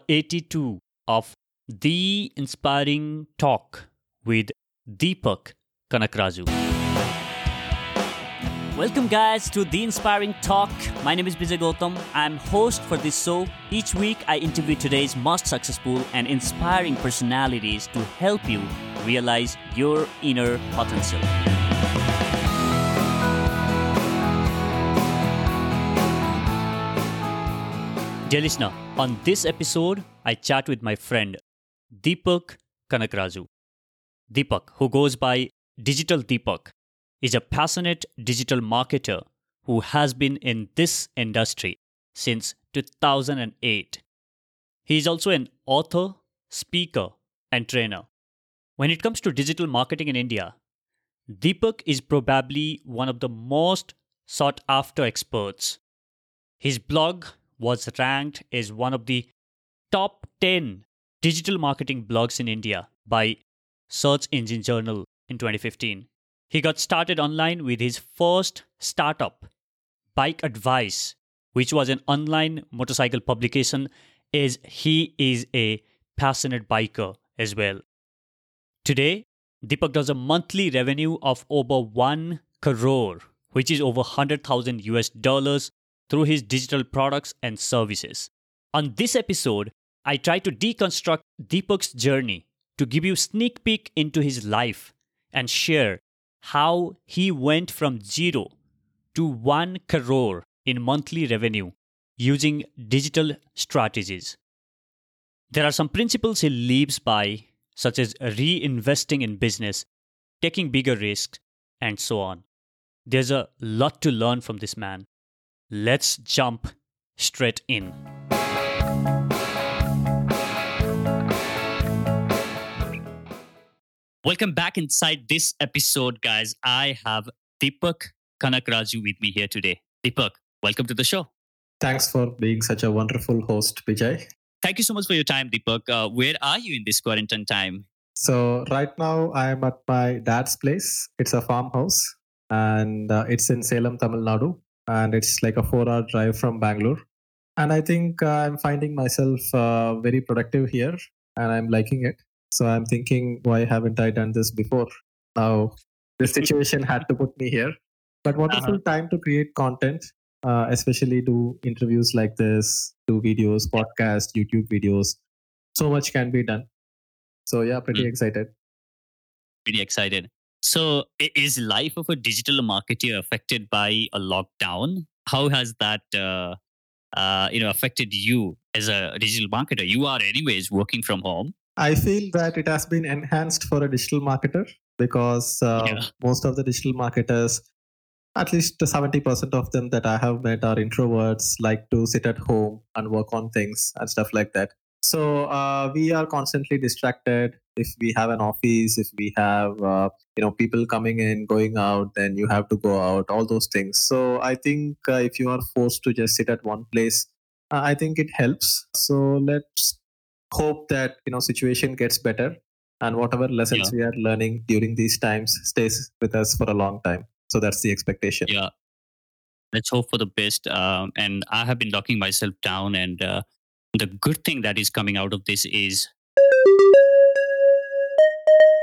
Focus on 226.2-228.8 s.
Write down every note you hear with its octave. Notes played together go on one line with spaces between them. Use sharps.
C#5
C5
G4
G4
C#5
C#5
D#5
D#5
D#5